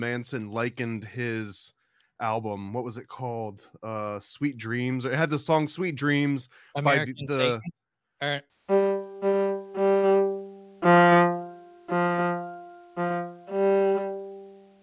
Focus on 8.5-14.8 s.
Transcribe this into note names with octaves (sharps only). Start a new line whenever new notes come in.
G3
G3
G3
F3
F3
F3
G3